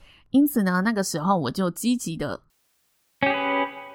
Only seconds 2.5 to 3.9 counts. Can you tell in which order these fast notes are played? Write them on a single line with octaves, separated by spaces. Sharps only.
C#4 G4 G#4 B4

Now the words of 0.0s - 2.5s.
因此呢，那个时候我就积极的。